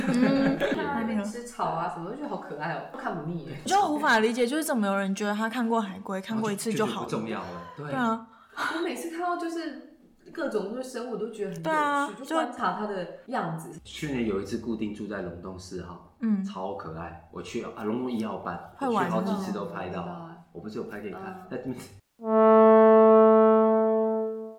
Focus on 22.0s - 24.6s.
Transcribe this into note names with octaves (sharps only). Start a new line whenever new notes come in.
A3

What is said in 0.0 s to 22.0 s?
在那边吃草啊什么，就觉得好可爱哦，看不腻耶。就无法理解，就是怎么有人觉得他看过海龟，看过一次就好，不重要了。对啊，我每次看到就是。各种就是生物都觉得很有趣，啊、就观察它的样子。去年有一次固定住在龙洞四号，嗯，超可爱。我去啊，龙洞一号班，我去好几次都拍到。啊、我不是有拍给你看，在、嗯、